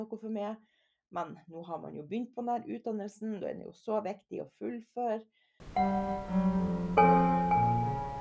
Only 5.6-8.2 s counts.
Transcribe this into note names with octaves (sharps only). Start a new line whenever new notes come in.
G3 F#5
F#3 G3
F2
F3 C4 A4 C#5 G#5
A#2 G#5
C#3